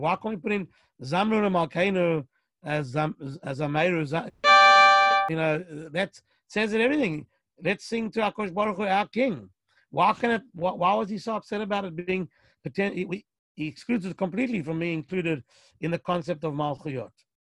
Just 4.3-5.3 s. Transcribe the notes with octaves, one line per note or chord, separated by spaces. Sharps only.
D5 G5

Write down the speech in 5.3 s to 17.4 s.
You know, that says it everything. Let's sing to Akosh Baruch Hu, our King. Why can it? Why, why was he so upset about it being potential? He, excludes it completely from being included in the concept of Malchuyot.